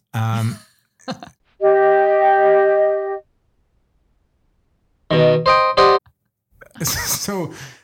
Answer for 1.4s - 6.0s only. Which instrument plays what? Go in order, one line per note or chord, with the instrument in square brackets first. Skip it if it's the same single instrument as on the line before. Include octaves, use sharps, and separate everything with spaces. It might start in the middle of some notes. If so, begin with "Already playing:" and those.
[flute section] G4 D#5
[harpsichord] B2 D#3
C5 D#5 G5
G4 C5 D5 D#5 F#5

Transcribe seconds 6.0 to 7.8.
so,